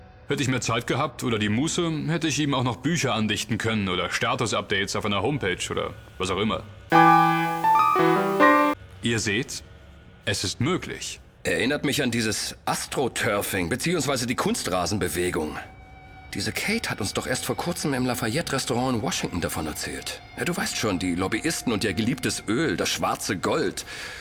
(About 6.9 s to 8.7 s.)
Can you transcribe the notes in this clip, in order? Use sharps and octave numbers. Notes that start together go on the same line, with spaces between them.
E3 G5 G#5 D6
A5
D6 D#6
E3 F#4
G3
D4 C5 C6 D6 A#6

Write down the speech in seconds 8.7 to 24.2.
Ihr seht, es ist möglich. Erinnert mich an dieses Astroturfing bzw. die Kunstrasenbewegung. Diese Kate hat uns doch erst vor kurzem im Lafayette-Restaurant in Washington davon erzählt. Ja, du weißt schon, die Lobbyisten und ihr geliebtes Öl, das schwarze Gold.